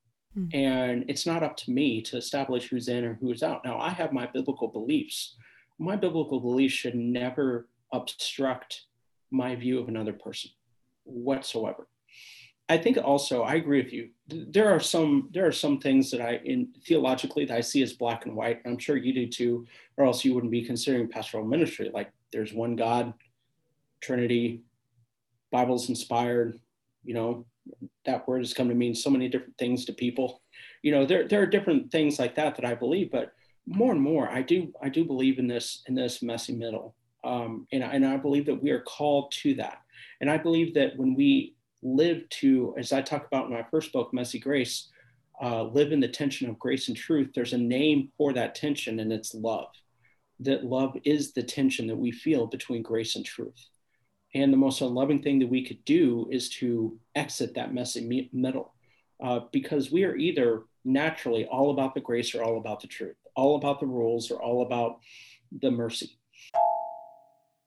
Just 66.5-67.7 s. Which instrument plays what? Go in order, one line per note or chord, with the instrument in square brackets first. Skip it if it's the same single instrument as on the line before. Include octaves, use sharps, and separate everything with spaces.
[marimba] E5 F5 G#5 A5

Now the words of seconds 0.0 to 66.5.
Hmm. And it's not up to me to establish who's in or who's out. Now, I have my biblical beliefs. My biblical beliefs should never obstruct my view of another person whatsoever. I think also I agree with you. There are some there are some things that I in theologically that I see as black and white. I'm sure you do too, or else you wouldn't be considering pastoral ministry. Like there's one God, Trinity, Bible's inspired. You know, that word has come to mean so many different things to people. You know, there there are different things like that that I believe, but more and more I do I do believe in this in this messy middle um, and, and I believe that we are called to that. And I believe that when we live to, as I talk about in my first book, Messy Grace, uh, live in the tension of grace and truth, there's a name for that tension, and it's love. That love is the tension that we feel between grace and truth. And the most unloving thing that we could do is to exit that messy middle uh, because we are either naturally all about the grace or all about the truth, all about the rules or all about the mercy.